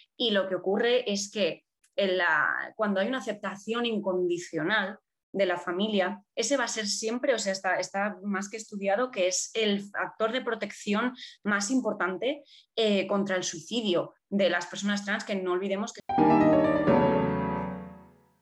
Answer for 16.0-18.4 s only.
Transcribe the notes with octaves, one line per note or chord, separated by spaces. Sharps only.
G5
D#3 G3 A#3 D4 G#5
E5
D#5
C#5
D5
D5
E2 C#3 F#3 A3 C#5